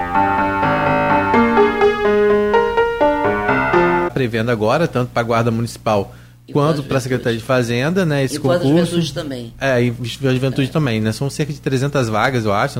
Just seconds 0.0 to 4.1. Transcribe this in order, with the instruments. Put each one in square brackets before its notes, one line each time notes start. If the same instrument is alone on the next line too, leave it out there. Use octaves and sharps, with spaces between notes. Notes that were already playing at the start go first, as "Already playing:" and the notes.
Already playing: [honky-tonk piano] F2
G2
G2
G#1
G#1
G2
A#3
G#4
G#4
G#3
G#3
A#4
A#4
D4
G#2
C2
F3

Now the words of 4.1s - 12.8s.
prevendo agora, tanto para a Guarda Municipal e quanto para a Secretaria de Fazenda, né? Esse e concurso. E juventude também. É, e a juventude é. também, né? São cerca de 300 vagas, eu acho, se